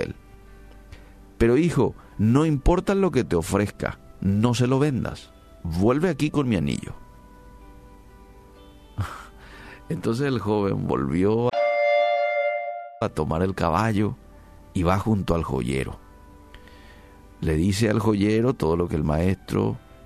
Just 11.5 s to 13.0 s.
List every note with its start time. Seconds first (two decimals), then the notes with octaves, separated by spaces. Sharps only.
11.53 D5 F5